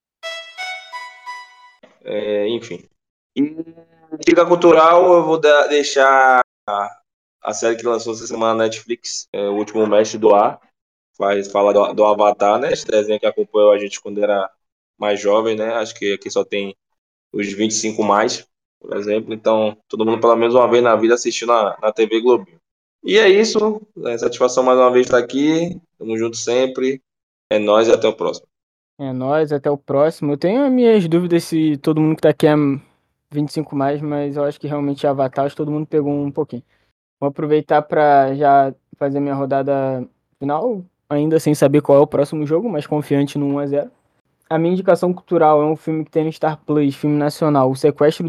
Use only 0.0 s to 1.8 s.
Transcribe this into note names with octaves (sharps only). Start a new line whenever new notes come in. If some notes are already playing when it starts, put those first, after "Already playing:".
E5
F#5
B5
B5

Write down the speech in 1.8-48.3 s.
é, enfim. E dica cultural, eu vou deixar a série que lançou essa semana na Netflix, é, O Último Mestre do Ar, faz, fala do, do Avatar, né? Esse desenho que acompanhou a gente quando era mais jovem, né? Acho que aqui só tem os 25 mais, por exemplo. Então, todo mundo pelo menos uma vez na vida assistiu na, na TV Globinho. E é isso. É satisfação mais uma vez estar aqui. Tamo junto sempre. É nós e até o próximo. É nós, até o próximo. Eu tenho as minhas dúvidas se todo mundo que tá aqui é 25 mais, mas eu acho que realmente Avatar, acho que todo mundo pegou um pouquinho. Vou aproveitar para já fazer minha rodada final, ainda sem saber qual é o próximo jogo, mas confiante no 1x0. A minha indicação cultural é um filme que tem no Star Plus, filme nacional, O Sequestro